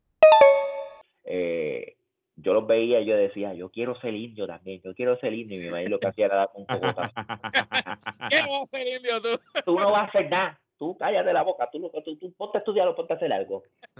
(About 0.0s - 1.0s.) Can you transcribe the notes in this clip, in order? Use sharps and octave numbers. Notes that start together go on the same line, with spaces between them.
D#5
A5
C#5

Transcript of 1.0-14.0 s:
eh, yo los veía y yo decía, yo quiero ser indio también, yo quiero ser indio, y mi madre lo que hacía era dar un poco ¿Qué vas a ser indio tú? Tú no vas a hacer nada, tú cállate la boca, tú, tú, tú ponte a estudiar ponte a hacer algo.